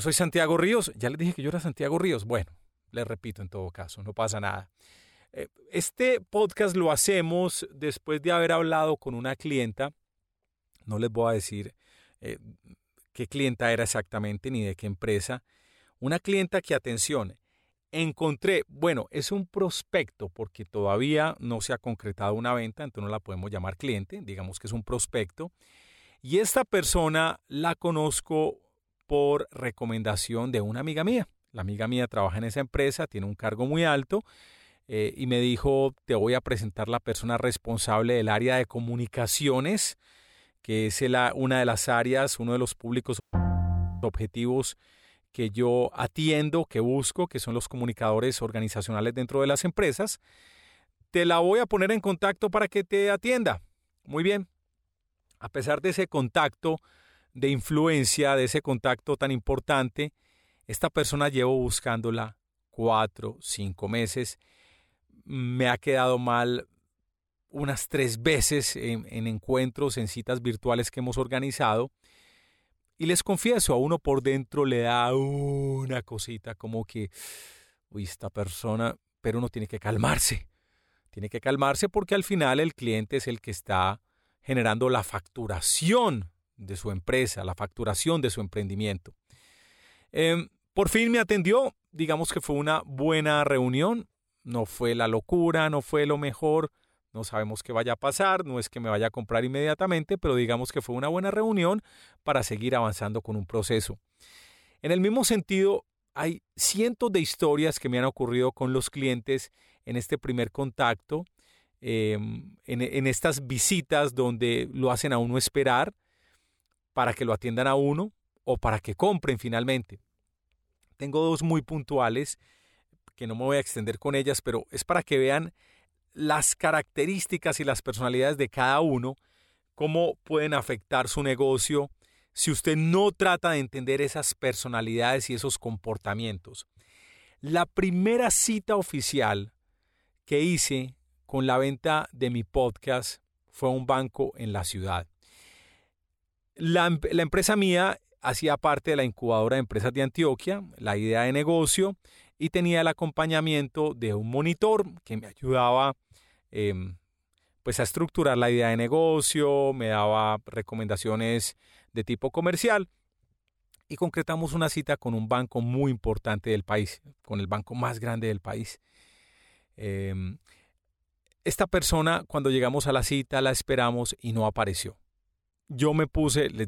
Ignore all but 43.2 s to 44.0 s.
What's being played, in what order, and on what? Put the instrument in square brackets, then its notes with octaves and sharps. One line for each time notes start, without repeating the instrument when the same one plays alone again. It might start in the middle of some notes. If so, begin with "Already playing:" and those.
[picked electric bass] F1 F2 F3